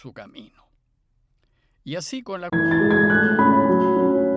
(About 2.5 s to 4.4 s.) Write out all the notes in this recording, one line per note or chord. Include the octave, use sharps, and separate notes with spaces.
E3 G#6
A6
G#3
G#6
A3 F#6
C#4 B5
F#3
C#4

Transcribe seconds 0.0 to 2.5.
su camino. Y así con la